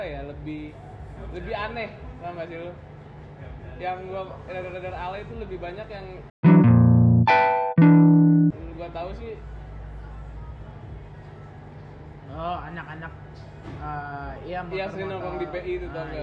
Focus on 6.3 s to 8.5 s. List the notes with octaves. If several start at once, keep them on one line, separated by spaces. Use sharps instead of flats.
E3 F#3 D4
F2 A#2
B4 E5 G5 A5
E3 D4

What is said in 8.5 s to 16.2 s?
gua tahu sih Oh anak-anak, uh, iya Iya, sering nongkrong di PI itu, tau Ah, lu?